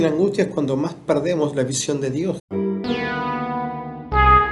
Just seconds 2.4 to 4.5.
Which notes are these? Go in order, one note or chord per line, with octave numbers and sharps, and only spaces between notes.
G3 E4 A#4
D2 D#3 A#3 B3
C2 G#4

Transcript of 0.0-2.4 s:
en la angustia es cuando más perdemos la visión de Dios